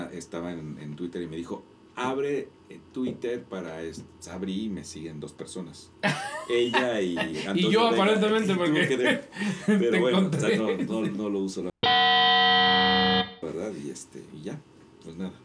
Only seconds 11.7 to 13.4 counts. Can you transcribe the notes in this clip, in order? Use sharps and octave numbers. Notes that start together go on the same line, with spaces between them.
A#4 F#5